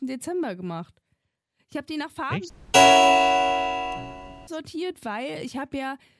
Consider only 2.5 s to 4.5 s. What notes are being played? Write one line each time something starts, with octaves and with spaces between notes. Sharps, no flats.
C#4 E4 F#4 A#4